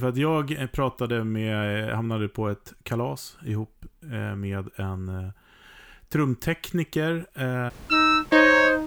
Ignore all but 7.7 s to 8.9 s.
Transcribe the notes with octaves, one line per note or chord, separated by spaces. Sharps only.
D#4 E6
D#4 C5 C#5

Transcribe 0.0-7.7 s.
För att jag pratade med, hamnade på ett kalas ihop eh, med en eh, trumtekniker, eh,